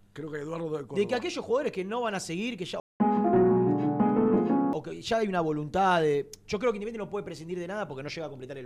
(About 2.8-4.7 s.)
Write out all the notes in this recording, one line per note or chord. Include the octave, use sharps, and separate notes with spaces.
G#3 B3 G#4
G#3
F4
B2 F#3 F#4
G#3
D3
D3
G#3 B3 G#4
A3 B3 A4
F3 G#3 G#4
B3 C#4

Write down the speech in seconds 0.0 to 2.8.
Creo que Eduardo de de que aquellos jugadores que no van a seguir, que ya,